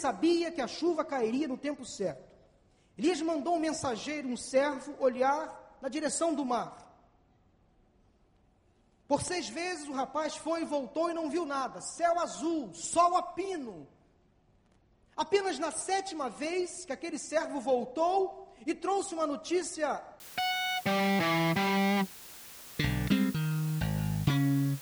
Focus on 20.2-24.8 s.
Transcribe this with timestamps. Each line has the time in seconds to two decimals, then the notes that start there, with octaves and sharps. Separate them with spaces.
20.38 F#5
20.86 G3
21.20 E3
21.56 G3
22.79 B1 D3
23.10 G3 G#3 C4
23.34 D#3
23.81 G#1
24.27 C#3 C#4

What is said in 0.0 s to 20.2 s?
sabia que a chuva cairia no tempo certo. Elias mandou um mensageiro, um servo, olhar na direção do mar. Por seis vezes o rapaz foi e voltou e não viu nada. Céu azul, sol a pino. Apenas na sétima vez que aquele servo voltou e trouxe uma notícia